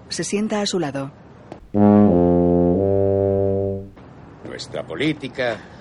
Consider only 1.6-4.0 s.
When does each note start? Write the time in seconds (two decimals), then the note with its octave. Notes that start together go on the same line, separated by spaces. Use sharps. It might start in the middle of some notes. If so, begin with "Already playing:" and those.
1.75 G#2
2.09 F2
2.76 G2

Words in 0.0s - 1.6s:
Se sienta a su lado.